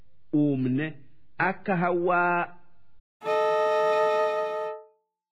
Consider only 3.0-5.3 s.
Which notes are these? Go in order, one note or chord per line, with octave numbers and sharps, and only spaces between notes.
A4 D#5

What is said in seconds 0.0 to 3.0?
uumne akka hawwaa